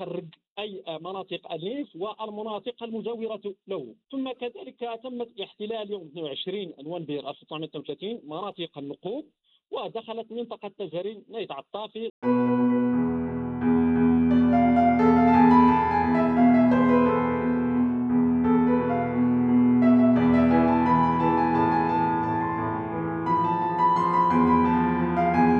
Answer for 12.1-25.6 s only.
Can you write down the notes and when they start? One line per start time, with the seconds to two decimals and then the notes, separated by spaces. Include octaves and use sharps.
12.23 B2 B4
12.46 B4
12.58 B2
12.70 B4
12.93 E2
13.27 B2
13.61 E2
13.96 E2
14.30 B2 D5
14.53 F5
14.65 B2
14.76 F5
14.99 E2 A4
15.16 F5
15.27 A5
15.33 E2 G#5
15.51 B5
15.68 E2 A5
15.91 G#5
16.03 E2
16.14 E5
16.36 B2 F5
16.54 E5
16.71 E2 C5
16.89 B4
17.06 E2 A4
17.40 B2
17.74 B2
18.09 E2
18.44 E2 A4
18.67 B4
18.78 B2
18.89 F5
19.13 B2
19.48 B2
19.82 B2 E5
19.99 E5
20.16 E2 D5
20.33 E5
20.51 E3 G#5
20.67 A5
20.85 E3 B5
21.03 B5
21.20 E3 A5
21.37 G#5
21.54 A2 A5
21.71 G#5
21.89 E3 A5
22.07 A5
22.23 A2 A5
22.40 C6
22.58 A2
22.92 E3
23.26 F3 B5
23.44 A5
23.61 F3 A5
23.78 B5
23.95 F3 C6
24.13 B5
24.30 E2 C6
24.47 B5
24.64 F3 A5
24.99 F3
25.17 F5
25.33 E2 G#5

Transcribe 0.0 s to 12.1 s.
الرق أي مناطق النيف والمناطق المجاورة له. ثم كذلك تمت احتلال يوم 22 نوفمبر 1932 مناطق النقود ودخلت منطقة تزارين نيت عطافي